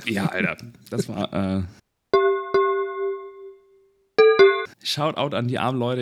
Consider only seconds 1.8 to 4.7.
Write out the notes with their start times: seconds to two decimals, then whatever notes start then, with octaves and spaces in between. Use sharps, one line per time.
2.14 G4
2.54 G4
4.18 A4
4.39 G4